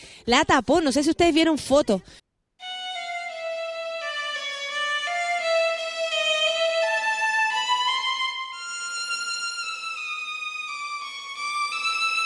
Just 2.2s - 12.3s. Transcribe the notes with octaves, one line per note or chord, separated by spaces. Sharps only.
F#5
F5
E5
D5
C#5
D5
F5
E5
E5
D#5
E5
A5
B5
C6
F6
E6
D#6
D6
C#6
D6
E6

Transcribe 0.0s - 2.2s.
la tapó. No sé si ustedes vieron fotos.